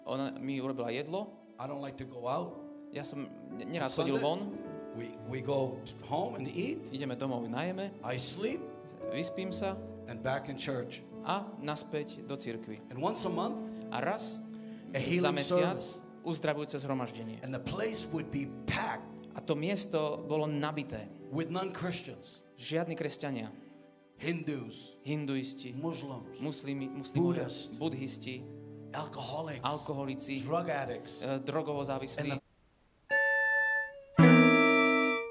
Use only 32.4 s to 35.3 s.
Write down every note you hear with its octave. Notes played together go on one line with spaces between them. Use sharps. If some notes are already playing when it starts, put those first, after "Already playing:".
C#5 A5
E3 B3 C4 D#4 A#4 C#5 E5 D6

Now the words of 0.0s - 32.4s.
ona mi urobila jedlo, I don't like to go out. ja som ne- nerád chodil von, we, we go home and eat. ideme domov, najeme, I sleep vyspím sa and back in church. a naspäť do cirkvi. And once a month, A raz A za mesiac service. uzdravujúce zhromaždenie. and the place would be packed A to miesto bolo nabité. with non-Christians, Žiadni kresťania, Hindus, hinduisti, Muslims, muslimi, muslimovia, Buddhist. budhisti, alcoholics, alkoholici, drug addicts. e, drogovo And the závislí.